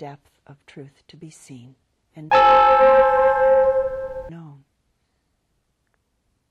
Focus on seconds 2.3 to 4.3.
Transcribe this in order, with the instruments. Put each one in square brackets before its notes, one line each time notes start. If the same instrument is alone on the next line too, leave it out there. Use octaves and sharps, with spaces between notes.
[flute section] C5 [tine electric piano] G#5 A5 E6